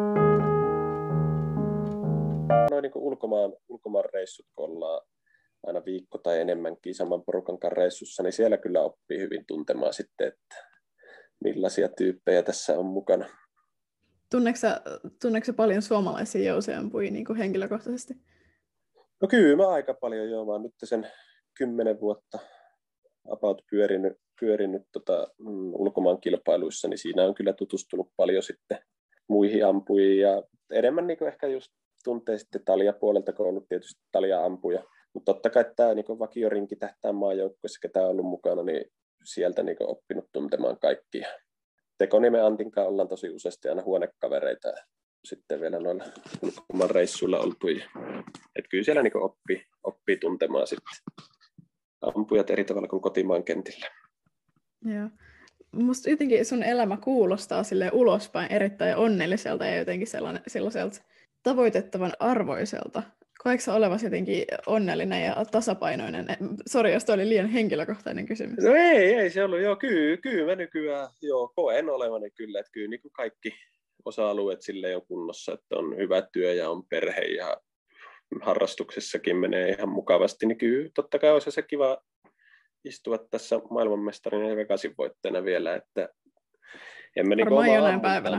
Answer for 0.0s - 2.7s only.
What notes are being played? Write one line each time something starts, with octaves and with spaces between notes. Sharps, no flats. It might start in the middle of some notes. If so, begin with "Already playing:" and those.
Already playing: G#3
D#2 G#4
G#4
D#3
D#2
G#3
D#2
D#3 D5 F5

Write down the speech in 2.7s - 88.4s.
noin niin ulkomaan, ulkomaan reissut, kun ollaan aina viikko tai enemmänkin saman porukan kanssa reissussa, niin siellä kyllä oppii hyvin tuntemaan sitten, että millaisia tyyppejä tässä on mukana. Tunneeko paljon suomalaisia jouseampuja niin kuin henkilökohtaisesti? No kyllä mä aika paljon joo, mä oon nyt sen kymmenen vuotta about pyörinyt, pyörinyt tota, mm, ulkomaan kilpailuissa, niin siinä on kyllä tutustunut paljon sitten muihin ampujiin ja enemmän niin ehkä just tuntee sitten Talia puolelta, kun on ollut tietysti Talia ampuja. Mutta totta kai tämä niin vakiorinki tähtää maajoukkueessa, ketä on ollut mukana, niin sieltä niin oppinut tuntemaan kaikkia. Tekonimen Antin kanssa ollaan tosi useasti aina huonekavereita sitten vielä noilla ulkomaan reissuilla oltu. Et kyllä siellä niin oppii, oppii tuntemaan sitten ampujat eri tavalla kuin kotimaan kentillä. Joo. Musta jotenkin sun elämä kuulostaa sille ulospäin erittäin onnelliselta ja jotenkin sellaiselta tavoitettavan arvoiselta. Koetko olevasi jotenkin onnellinen ja tasapainoinen? Sori, jos oli liian henkilökohtainen kysymys. No ei, ei se ollut. Joo, kyllä, kyllä mä nykyään joo, koen olevani kyllä, että kyllä niin kuin kaikki osa-alueet sille on kunnossa, että on hyvä työ ja on perhe ja harrastuksessakin menee ihan mukavasti, niin kyllä totta kai olisi se kiva istua tässä maailmanmestarin ja Vegasin voitteena vielä, että emme niin Varmaan jonain ammuntaa, päivänä,